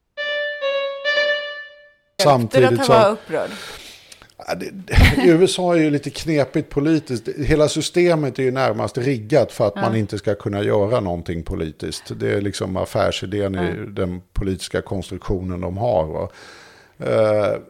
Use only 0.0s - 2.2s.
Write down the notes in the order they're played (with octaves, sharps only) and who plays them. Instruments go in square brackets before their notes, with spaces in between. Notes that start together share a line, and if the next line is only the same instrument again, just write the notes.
[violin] D5
C#5
D5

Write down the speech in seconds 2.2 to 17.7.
samtidigt att han var upprörd? Ja, det, USA är ju lite knepigt politiskt. Hela systemet är ju närmast riggat för att man inte ska kunna göra någonting politiskt. Det är liksom affärsidén i den politiska konstruktionen de har. Va? Eh,